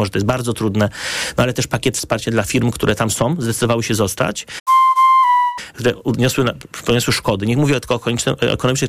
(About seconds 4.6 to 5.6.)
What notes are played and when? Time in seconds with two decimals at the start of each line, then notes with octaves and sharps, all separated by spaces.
4.68 C6
4.96 C6
5.24 B5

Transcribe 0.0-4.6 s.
że to jest bardzo trudne, no ale też pakiet wsparcia dla firm, które tam są, zdecydowały się zostać,